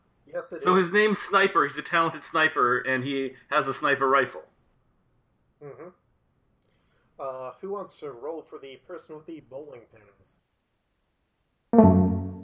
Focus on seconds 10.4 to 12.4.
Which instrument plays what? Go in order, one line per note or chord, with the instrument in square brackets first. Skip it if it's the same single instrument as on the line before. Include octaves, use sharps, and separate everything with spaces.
[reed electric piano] A#3
A3
F#2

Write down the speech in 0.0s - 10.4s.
Yes, it So is. his name's Sniper. He's a talented sniper, and he has a sniper rifle. Mm-hmm. Uh, who wants to roll for the person with the bowling pins?